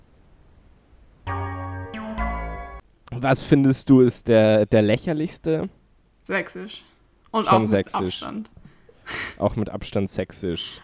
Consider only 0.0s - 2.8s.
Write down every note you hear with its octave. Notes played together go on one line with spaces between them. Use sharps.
F#2 G4 C#5 A#5
A3
A1 C#5 F5 B5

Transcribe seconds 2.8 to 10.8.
Was findest du ist der, der lächerlichste? Sächsisch. Und Schon auch mit sächsisch. Abstand. Auch mit Abstand sächsisch.